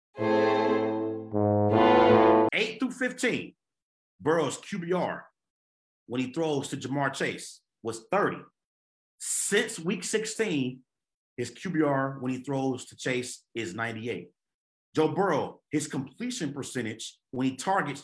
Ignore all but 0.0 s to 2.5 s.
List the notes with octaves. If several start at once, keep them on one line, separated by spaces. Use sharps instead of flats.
A2 A3 C4 G#4 C5
G#2
A2 B3 F4 B4
A2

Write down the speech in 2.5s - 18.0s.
8 through 15, Burrow's QBR when he throws to Ja'Marr Chase was 30. Since week 16, his QBR when he throws to Chase is 98. Joe Burrow, his completion percentage when he targets